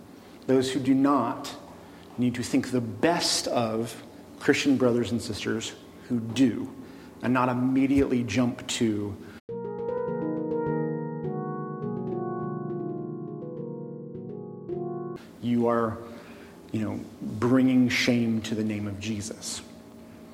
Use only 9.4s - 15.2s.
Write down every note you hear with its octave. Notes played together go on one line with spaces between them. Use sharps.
B2 F#3 A#3 A#4
G#4
A#4
B4
A#4
D3 F3 A#3 G#4
D#4
A#4
A#4
D#3 A#3 G#4
D3 G#3 F#4
B2 F#3 A#3 G#4
F#4
F#4
F4
D3 F3 G#3
F4
D#4
F#4
D#3 A#3
G#4
B4
D3 F#3 A#3 A#4
A#2 F#3 A#3 F#4
G#4
F4
D3 F#3 A#3 F#4